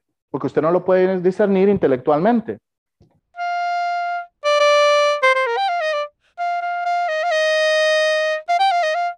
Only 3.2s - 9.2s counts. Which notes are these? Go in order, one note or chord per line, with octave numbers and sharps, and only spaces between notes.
F5
D5
D5
C5
C5
A#4
G5
F5
D#5
D5
F5
F5
F5
D#5
F5
D#5
F5
G5
F5
D#5
F5